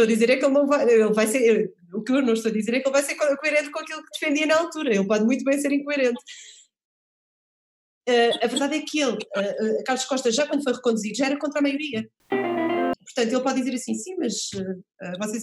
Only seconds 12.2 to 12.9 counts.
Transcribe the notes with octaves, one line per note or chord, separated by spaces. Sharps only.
B2 G4
F4
E4
F4
A3 C4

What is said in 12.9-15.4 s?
Portanto, ele pode dizer assim: sim, mas vocês